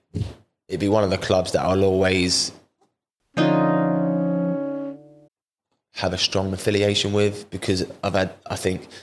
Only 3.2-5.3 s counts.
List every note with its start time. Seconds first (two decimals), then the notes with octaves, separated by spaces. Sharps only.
3.37 D3 F3 C#4 D#4 F4